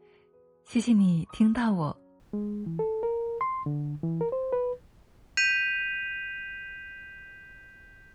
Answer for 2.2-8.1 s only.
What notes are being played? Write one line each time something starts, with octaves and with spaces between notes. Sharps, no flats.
G#3
E3
A4
A#4
C6
D3
E3
A#4
C5
B4
G6 B6 D#7 F7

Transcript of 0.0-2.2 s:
谢谢你听到我，